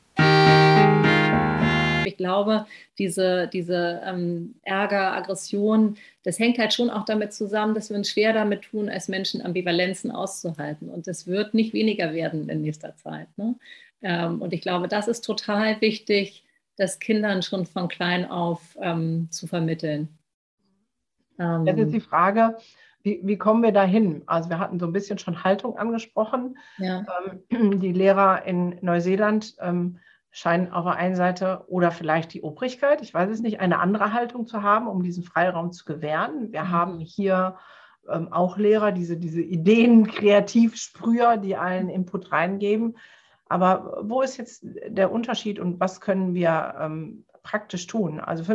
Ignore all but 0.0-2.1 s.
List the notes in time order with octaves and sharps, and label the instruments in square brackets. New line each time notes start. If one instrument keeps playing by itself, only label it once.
[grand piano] D#3 [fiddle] G4
[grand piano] D#3
G#3
[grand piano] D#3 [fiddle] F4
[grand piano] D#2
[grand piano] D#2 [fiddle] F4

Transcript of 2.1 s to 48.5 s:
ich glaube, diese, diese ähm, Ärger, Aggression, das hängt halt schon auch damit zusammen, dass wir uns schwer damit tun, als Menschen Ambivalenzen auszuhalten. Und das wird nicht weniger werden in nächster Zeit. Ne? Ähm, und ich glaube, das ist total wichtig, das Kindern schon von klein auf ähm, zu vermitteln. Ähm, Jetzt ist die Frage, wie, wie kommen wir da hin? Also wir hatten so ein bisschen schon Haltung angesprochen. Ja. Ähm, die Lehrer in Neuseeland ähm, scheinen auf der einen Seite oder vielleicht die Obrigkeit, ich weiß es nicht, eine andere Haltung zu haben, um diesen Freiraum zu gewähren. Wir mhm. haben hier ähm, auch Lehrer, diese, diese Ideen, Kreativsprüher, die allen Input reingeben. Aber wo ist jetzt der Unterschied und was können wir ähm, praktisch tun? Also für